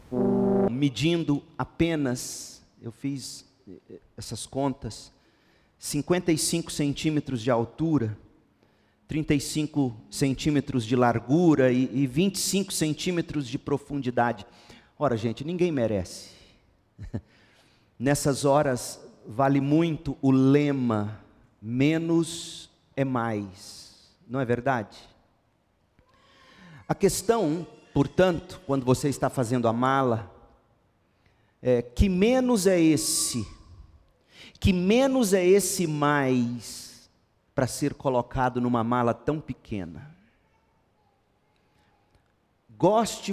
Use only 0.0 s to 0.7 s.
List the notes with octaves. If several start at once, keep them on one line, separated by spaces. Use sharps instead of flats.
B2 G3